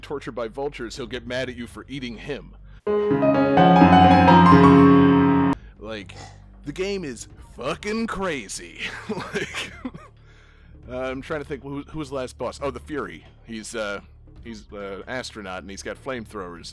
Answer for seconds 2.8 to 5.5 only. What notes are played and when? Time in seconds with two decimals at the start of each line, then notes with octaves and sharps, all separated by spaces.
2.87 G#3
3.11 C#3
3.22 D#5
3.34 C#4
3.57 F3 F#5
3.76 G#5
3.81 F#2
3.92 F#5
4.04 C4
4.11 G#5
4.27 F3 A#5
4.46 C6
4.52 C#3
4.63 C#6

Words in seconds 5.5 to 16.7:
Like, the game is fucking crazy. like, uh, I'm trying to think who, who was the last boss. Oh, the Fury. He's uh, he's an astronaut and he's got flamethrowers.